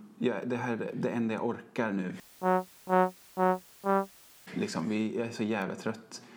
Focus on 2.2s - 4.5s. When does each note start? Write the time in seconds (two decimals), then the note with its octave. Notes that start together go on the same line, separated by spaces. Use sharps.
2.43 F#3
2.90 F#3
3.38 F#3
3.85 G3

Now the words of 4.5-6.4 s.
Liksom. Vi, jag är så jävla trött.